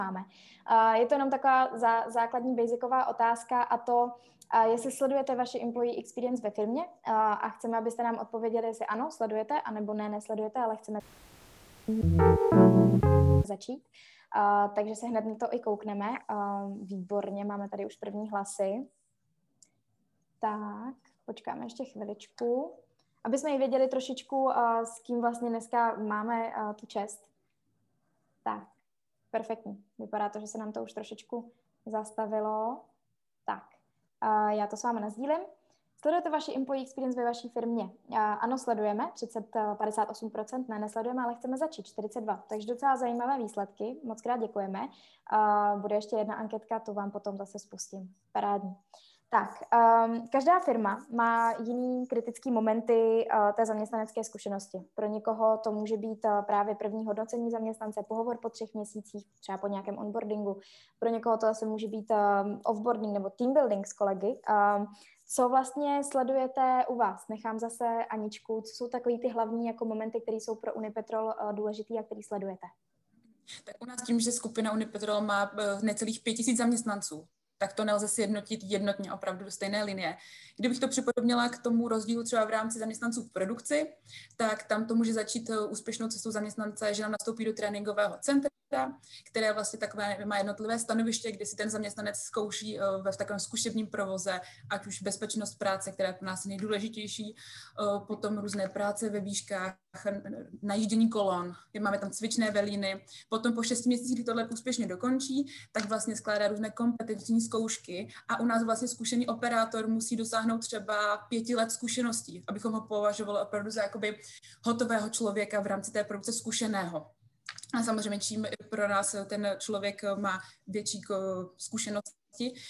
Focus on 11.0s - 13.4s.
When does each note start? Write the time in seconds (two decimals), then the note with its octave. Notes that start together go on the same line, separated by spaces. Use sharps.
11.88 A3
12.03 F2 E3
12.19 G4 A4 A#4
12.52 B2 F#3 G3 A3 E4
13.03 F2 C#3 G#4 C5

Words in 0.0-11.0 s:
máme. Uh, je to jenom taková zá, základní basicová otázka a to, jestli sledujete vaši employee experience ve firmě a chceme, abyste nám odpověděli, jestli ano, sledujete, anebo ne, nesledujete, ale chceme